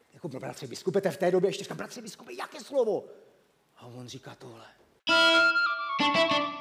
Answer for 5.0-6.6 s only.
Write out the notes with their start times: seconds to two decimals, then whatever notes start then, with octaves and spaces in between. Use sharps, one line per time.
5.09 E4 F6
5.33 F6
5.54 F6
5.66 D6
5.78 D6
5.89 C#6
6.01 D4 C#6
6.16 E4
6.28 D4 C#6
6.38 D6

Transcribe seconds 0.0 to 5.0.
Jako bratře biskupete v té době ještě říkám, bratře biskupe, jaké slovo? A on říká tohle.